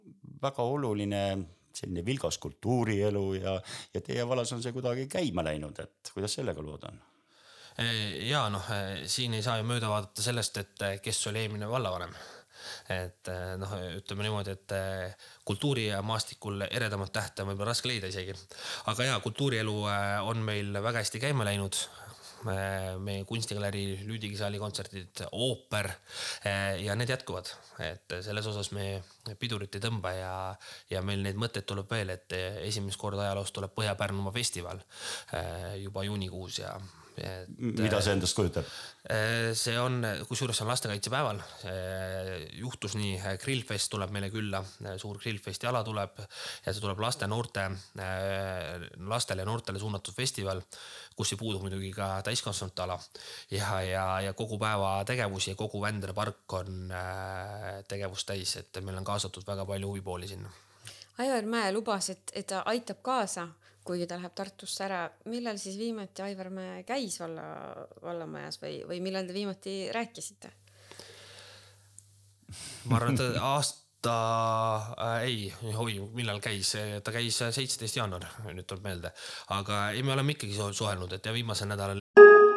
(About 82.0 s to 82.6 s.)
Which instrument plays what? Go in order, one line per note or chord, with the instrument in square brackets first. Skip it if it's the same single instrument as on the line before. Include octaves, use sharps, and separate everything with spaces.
[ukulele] G#4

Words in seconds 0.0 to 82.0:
väga oluline selline vilgas kultuurielu ja, ja teie vallas on see kuidagi käima läinud, et kuidas sellega lood on? ja noh, siin ei saa ju mööda vaadata sellest, et kes oli eelmine vallavanem et noh, ütleme niimoodi, et kultuurimaastikul eredamat tähte on võib-olla raske leida isegi. aga ja kultuurielu on meil väga hästi käima läinud meie kunstigalerii, Lüüdikisaali kontserdid, ooper eh, ja need jätkuvad. et selles osas me pidurit ei tõmba ja, ja meil neid mõtteid tuleb veel, et esimest korda ajaloos tuleb Põhja-Pärnumaa festival eh, juba juunikuus ja et. mida see endast kujutab? Äh, see on, kusjuures see on lastekaitsepäeval. juhtus nii, Grillfest tuleb meile külla, suur Grillfesti ala tuleb ja see tuleb laste, noorte, äh, lastele ja noortele suunatud festival, kus ei puudu muidugi ka täiskasvanute ala. ja, ja, ja kogu päeva tegevusi ja kogu Vändra park on äh, tegevust täis, et meil on kaasatud väga palju huvipooli sinna Aivar Mäe lubas, et, et ta aitab kaasa, kuigi ta läheb Tartusse ära. millal siis viimati Aivar Mäe käis valla, vallamajas või, või millal te viimati rääkisite? ma arvan, et aasta äh,, ei, oi, millal käis, ta käis seitseteist jaanuar, nüüd tuleb meelde. aga ei, me oleme ikkagi suhelnud, et ja viimasel nädalal